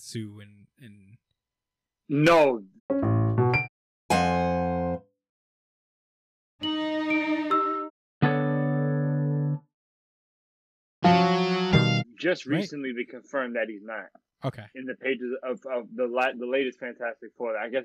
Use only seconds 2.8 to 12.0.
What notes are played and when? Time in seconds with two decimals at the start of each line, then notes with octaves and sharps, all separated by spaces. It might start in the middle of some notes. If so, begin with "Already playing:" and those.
2.90 C#4
3.02 A1
3.38 B2
3.54 D7
4.10 F2 C5 F#5 G#5
6.63 D#4 F#7
7.10 D7
7.50 G4 E6
8.22 D3 B3 D4 A4 C#5
11.04 F3 F#3
11.73 B2 D#3 G3 F5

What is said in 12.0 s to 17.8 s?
just Right. recently they confirmed that he's not okay. in the pages of, of the la- the latest Fantastic Four. that I guess